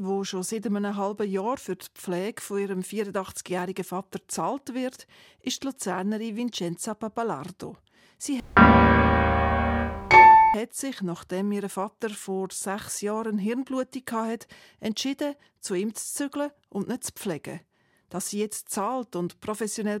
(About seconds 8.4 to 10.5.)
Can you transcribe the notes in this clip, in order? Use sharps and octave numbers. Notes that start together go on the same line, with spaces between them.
A1 D#2 G3
A5 C#7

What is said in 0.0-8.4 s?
die schon seit einem halben Jahr für die Pflege von ihrem 84-jährigen Vater gezahlt wird, ist die Luzernerin Vincenza Papalardo. Sie